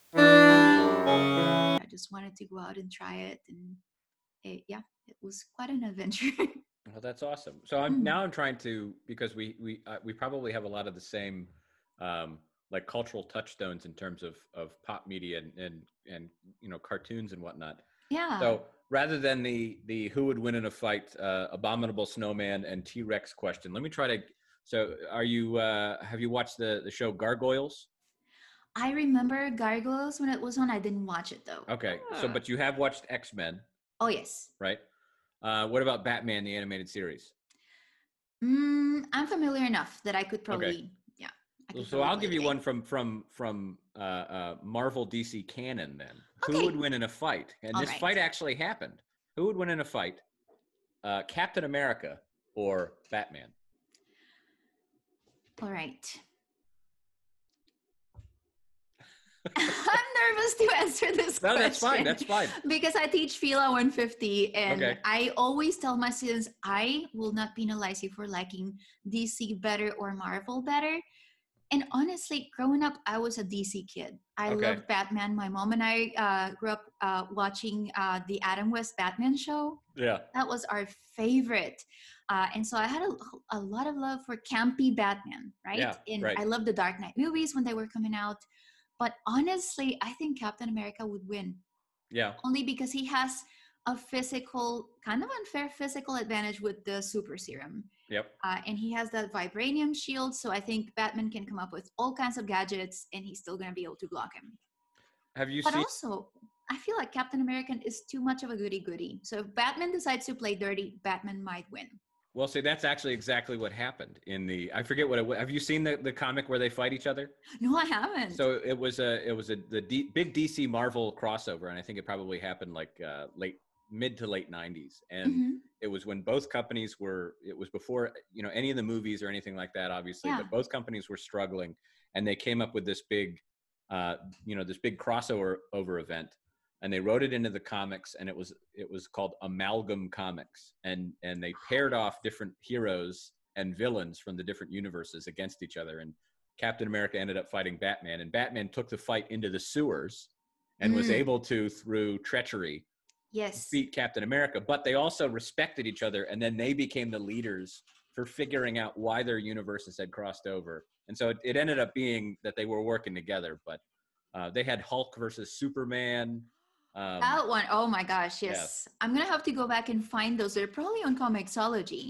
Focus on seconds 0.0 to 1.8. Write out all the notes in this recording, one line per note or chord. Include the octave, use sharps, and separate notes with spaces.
E3 D4
G3
F#2
C#3 C#4
E3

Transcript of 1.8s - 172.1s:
I just wanted to go out and try it, and it, yeah, it was quite an adventure. well, that's awesome. So I'm mm. now I'm trying to because we we uh, we probably have a lot of the same. Um, like cultural touchstones in terms of of pop media and and, and you know cartoons and whatnot. Yeah. So rather than the the who would win in a fight, uh, abominable snowman and T Rex question, let me try to. So, are you uh, have you watched the the show Gargoyles? I remember Gargoyles when it was on. I didn't watch it though. Okay, so but you have watched X Men. Oh yes. Right. Uh, what about Batman the animated series? Mm, I'm familiar enough that I could probably okay so I'll give you one from from from uh, uh, Marvel DC canon. Then, okay. who would win in a fight? And All this right. fight actually happened. Who would win in a fight? Uh, Captain America or Batman? All right. I'm nervous to answer this no, question. that's fine. That's fine. Because I teach Fila 150, and okay. I always tell my students I will not penalize you for liking DC better or Marvel better and honestly growing up i was a dc kid. I okay. loved batman. My mom and i uh, grew up uh, watching uh, the adam west batman show. Yeah. That was our favorite. Uh, and so i had a, a, lot of love for campy batman right? Yeah, and right. i loved the dark knight movies when they were coming out. But honestly i think captain america would win. Yeah. Only because he has a physical, kind of unfair physical advantage with the super serum. Yep. Uh, and he has that vibranium shield, so I think Batman can come up with all kinds of gadgets, and he's still going to be able to block him. Have you? But seen- also, I feel like Captain American is too much of a goody goody. So if Batman decides to play dirty, Batman might win. Well, see, that's actually exactly what happened in the. I forget what it. Have you seen the, the comic where they fight each other? No, I haven't. So it was a it was a the D, big DC Marvel crossover, and I think it probably happened like uh, late mid to late 90s and mm-hmm. it was when both companies were it was before you know any of the movies or anything like that obviously yeah. but both companies were struggling and they came up with this big uh, you know this big crossover over event and they wrote it into the comics and it was it was called amalgam comics and and they paired off different heroes and villains from the different universes against each other and captain america ended up fighting batman and batman took the fight into the sewers and mm. was able to through treachery yes. Beat captain america but they also respected each other and then they became the leaders for figuring out why their universes had crossed over. And so it, it ended up being that they were working together but uh, they had hulk versus superman um, that one, oh my gosh, yes. I'm gonna have to go back and find those. They're probably on Comixology.